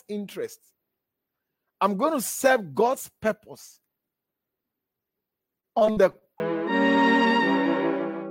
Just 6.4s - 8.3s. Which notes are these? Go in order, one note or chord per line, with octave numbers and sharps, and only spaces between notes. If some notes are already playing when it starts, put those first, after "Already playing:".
Already playing: E3 G#3
G3 A#3 C#4 A#5
E3 G3 C#4